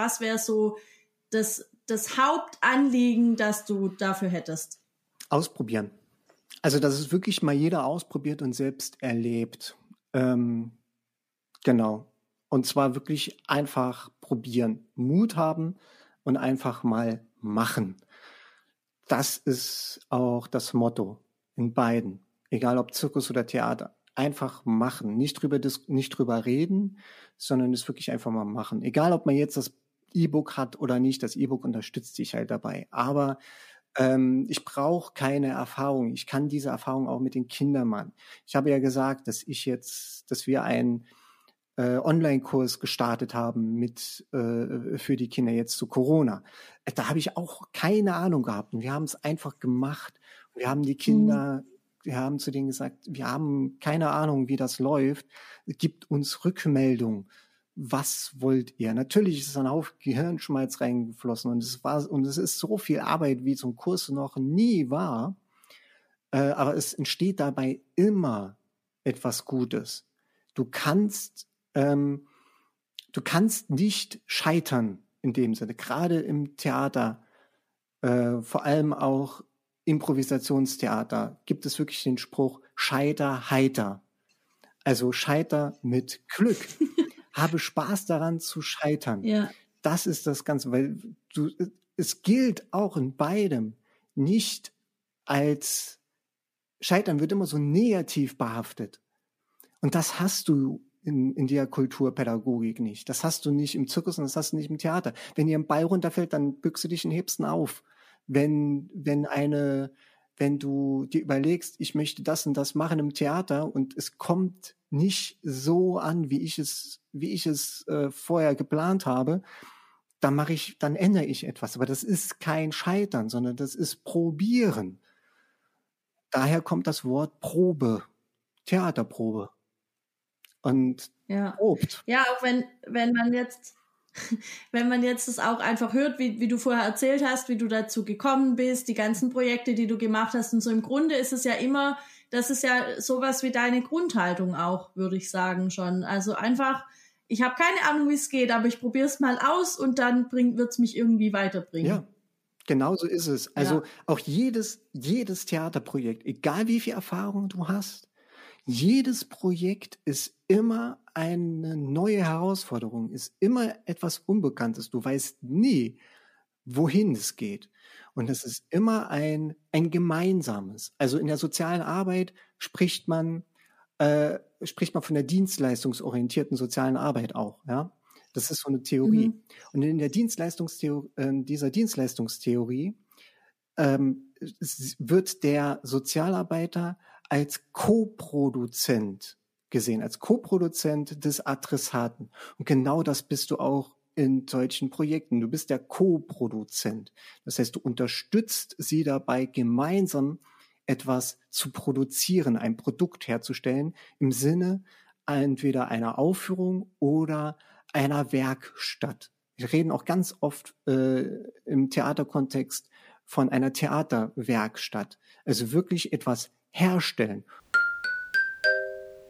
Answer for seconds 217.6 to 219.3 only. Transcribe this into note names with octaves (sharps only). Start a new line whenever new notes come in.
F6
F#6
G6
G4 C5 D#5 G6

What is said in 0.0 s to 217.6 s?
Was wäre so das das Hauptanliegen, das du dafür hättest? Ausprobieren. Also, dass es wirklich mal jeder ausprobiert und selbst erlebt. Ähm, genau. Und zwar wirklich einfach probieren, Mut haben und einfach mal machen. Das ist auch das Motto in beiden. Egal ob Zirkus oder Theater. Einfach machen. Nicht drüber, nicht drüber reden, sondern es wirklich einfach mal machen. Egal ob man jetzt das E-Book hat oder nicht. Das E-Book unterstützt dich halt dabei. Aber ähm, ich brauche keine Erfahrung. Ich kann diese Erfahrung auch mit den Kindern machen. Ich habe ja gesagt, dass ich jetzt, dass wir einen äh, Online-Kurs gestartet haben mit äh, für die Kinder jetzt zu Corona. Äh, da habe ich auch keine Ahnung gehabt. Und wir haben es einfach gemacht. Wir haben die Kinder mhm wir haben zu denen gesagt, wir haben keine Ahnung, wie das läuft. Gibt uns Rückmeldung was wollt ihr? Natürlich ist ein Haufen Gehirnschmalz reingeflossen und es war und es ist so viel Arbeit, wie ein Kurs noch nie war. Äh, aber es entsteht dabei immer etwas Gutes. Du kannst, ähm, du kannst nicht scheitern in dem Sinne. Gerade im Theater, äh, vor allem auch Improvisationstheater, gibt es wirklich den Spruch Scheiter heiter. Also Scheiter mit Glück. habe Spaß daran zu scheitern. Ja. Das ist das Ganze, weil du, es gilt auch in beidem nicht als Scheitern wird immer so negativ behaftet. Und das hast du in, in der Kulturpädagogik nicht. Das hast du nicht im Zirkus und das hast du nicht im Theater. Wenn dir ein Ball runterfällt, dann bückst du dich und hebst ihn auf. Wenn, wenn eine, wenn du dir überlegst, ich möchte das und das machen im Theater und es kommt nicht so an, wie ich es, wie ich es äh, vorher geplant habe, dann mache ich, dann ändere ich etwas. Aber das ist kein Scheitern, sondern das ist Probieren. daher kommt das Wort Probe, Theaterprobe. Und ja. probt. Ja, auch wenn, wenn man jetzt, wenn man jetzt das auch einfach hört, wie, wie du vorher erzählt hast, wie du dazu gekommen bist, die ganzen Projekte, die du gemacht hast und so im Grunde ist es ja immer, das ist ja sowas wie deine Grundhaltung auch, würde ich sagen schon. Also einfach, ich habe keine Ahnung, wie es geht, aber ich probiere es mal aus und dann wird es mich irgendwie weiterbringen. Ja, Genau so ist es. Also ja. auch jedes, jedes Theaterprojekt, egal wie viel Erfahrung du hast, jedes Projekt ist immer eine neue Herausforderung, ist immer etwas Unbekanntes. Du weißt nie, wohin es geht. Und es ist immer ein, ein gemeinsames. Also in der sozialen Arbeit spricht man, äh, spricht man von der dienstleistungsorientierten sozialen Arbeit auch, ja. Das ist so eine Theorie. Mhm. Und in der Dienstleistungstheorie, äh, dieser Dienstleistungstheorie ähm, wird der Sozialarbeiter als Co-Produzent gesehen, als Co-Produzent des Adressaten. Und genau das bist du auch in solchen Projekten. Du bist der Co-Produzent. Das heißt, du unterstützt sie dabei, gemeinsam etwas zu produzieren, ein Produkt herzustellen, im Sinne entweder einer Aufführung oder einer Werkstatt. Wir reden auch ganz oft äh, im Theaterkontext von einer Theaterwerkstatt. Also wirklich etwas herstellen.